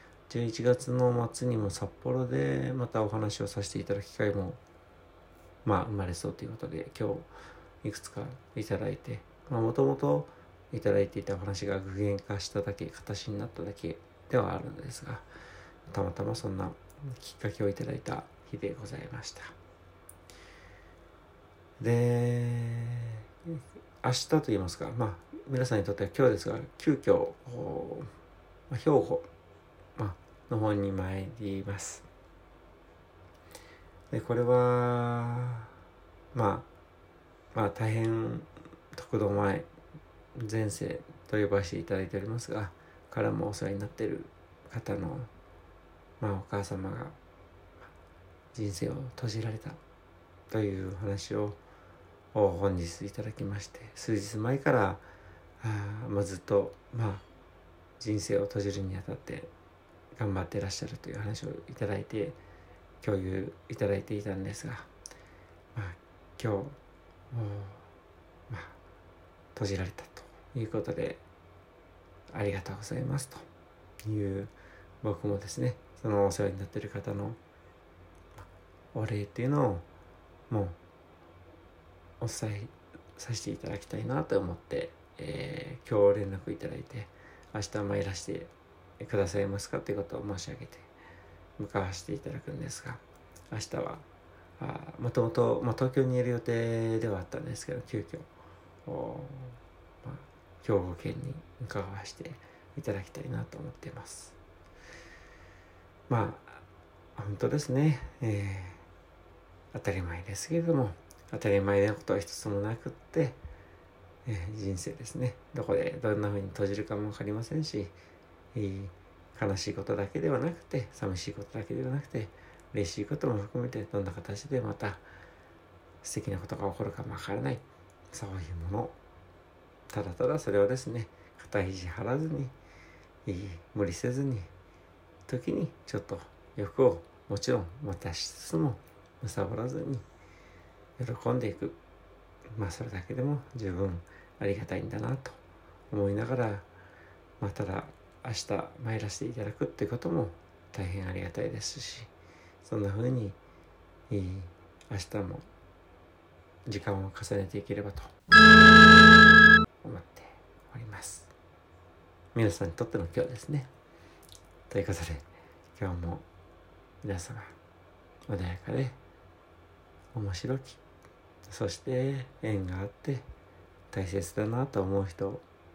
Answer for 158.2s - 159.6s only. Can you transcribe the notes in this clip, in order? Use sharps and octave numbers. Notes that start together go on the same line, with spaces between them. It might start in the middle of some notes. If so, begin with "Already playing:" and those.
E2 A3 E6 G#6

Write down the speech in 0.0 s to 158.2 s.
11月の末にも札幌でまたお話をさせていただく機会も まあ生まれそうということで今日いくつかいただいてもともといただいていたお話が具現化しただけ形になっただけではあるのですがたまたまそんなきっかけをいただいた日でございました。で明日と言いますかまあ皆さんにとっては今日ですが急遽兵庫、まあ、の方に参ります。でこれはまあまあ大変特度前前世と呼ばせていただいておりますがからもお世話になっている方の、まあ、お母様が人生を閉じられたという話を本日いただきまして数日前からあ、まあ、ずっと、まあ、人生を閉じるにあたって頑張ってらっしゃるという話をいただいて共有いただいていたんですが、まあ、今日まあ閉じられたということでありがとうございますという僕もですねそのお世話になってる方のお礼っていうのをもうお伝えさせていただきたいなと思って、えー、今日連絡いただいて明日参らせてくださいますかということを申し上げて向かわせていただくんですが明日はもともと東京にいる予定ではあったんですけど急遽まあ、兵庫県に伺わせていただきたいなと思っています。まあ本当ですね、えー、当たり前ですけれども当たり前なことは一つもなくって、え、人生ですね。どこでどんな風に閉じるかも分かりませんし、え、悲しいことだけではなくて寂しいことだけではなくて嬉しいことも含めてどんな形でまた素敵なことが起こるかもわからない。そういうもの。ただただそれをですね肩肘張らずに無理せずに時にちょっと欲をもちろん持たしつつも貪らずに喜んでいく。まあそれだけでも十分ありがたいんだなと思いながらまあただ明日参らせていただくっていうことも大変ありがたいですしそんな風に明日も時間を重ねていければと